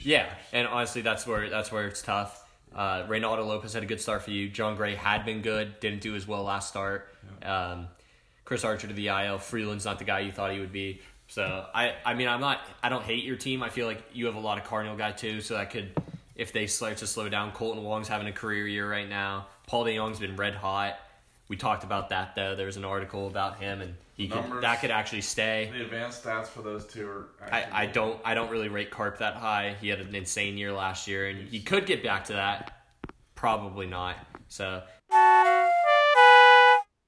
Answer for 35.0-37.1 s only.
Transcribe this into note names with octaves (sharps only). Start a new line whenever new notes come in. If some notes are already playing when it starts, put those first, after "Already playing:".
F#4 A5
F5
D5
B4 G#5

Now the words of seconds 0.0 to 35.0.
yeah, and honestly, that's where that's where it's tough. Uh, Reynaldo Lopez had a good start for you. Jon Gray had been good, didn't do as well last start. Um, Chris Archer to the IL. Freeland's not the guy you thought he would be. So I, I mean, I'm not. I don't hate your team. I feel like you have a lot of Cardinal guy too. So that could, if they start to slow down, Kolten Wong's having a career year right now. Paul DeJong's been red hot. We talked about that though. There was an article about him, and he could, that could actually stay. The advanced stats for those two are. I, I don't I don't really rate Carp that high. He had an insane year last year, and he could get back to that. Probably not. So